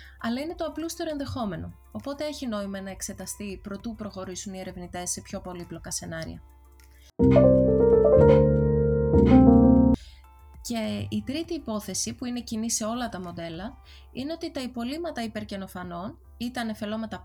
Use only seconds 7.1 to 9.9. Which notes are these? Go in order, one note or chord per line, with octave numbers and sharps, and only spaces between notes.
C2 C3 G3 A#4
D5
C5
A4
A#4
A4
D5
C5
D2 D3 A3 A#4
C5
D2 C3 G3 A#4
C4
A#3
C4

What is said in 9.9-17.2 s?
Και η τρίτη υπόθεση που είναι κοινή σε όλα τα μοντέλα είναι ότι τα υπολείμματα υπερκενοφανών ή τα νεφελώματα